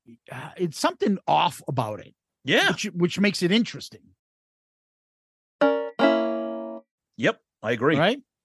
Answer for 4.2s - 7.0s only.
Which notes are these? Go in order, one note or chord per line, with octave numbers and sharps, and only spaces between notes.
C#4 A#4 D5
A#3 C#4 E4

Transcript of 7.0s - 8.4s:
Yep. I agree. Right?